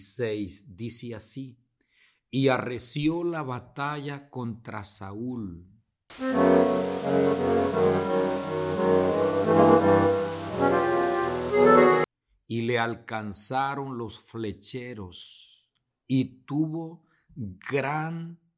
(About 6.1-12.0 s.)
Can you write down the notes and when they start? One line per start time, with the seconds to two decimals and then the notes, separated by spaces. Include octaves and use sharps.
6.20 C4
6.31 F#2 C#3 F#3 A3 B3
6.67 F#2 C#3 F#3
7.01 F#2 C#3 F#3 G#3 A#3
7.13 G#3
7.24 G3 A3
7.35 F#2 C#3 F#3 B3
7.47 A#3
7.58 A3 B3
7.70 F#2 D#3 F#3 G3 A3
7.82 G#3
7.94 G3
8.05 F#2 D#3 F#3
8.40 F#2 D#3 F#3
8.74 F#2 D#3 F#3 G#3
9.09 G2 E3
9.44 E3 G3 A3
9.47 G2
9.55 G#3 A#3
9.67 G#3 A#3
9.78 G2 E3 G3
10.13 G2 E3
10.48 E2 B2 F#3 G#3
10.60 B3 C#4
10.71 F4 G4
10.82 E2 B2 F#3
11.17 E2 B2 F#3
11.51 E2 B2 F#3 G#4
11.64 A4
11.76 F#4 G#4
11.87 D#3 F#3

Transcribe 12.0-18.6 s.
y le alcanzaron los flecheros, y tuvo gran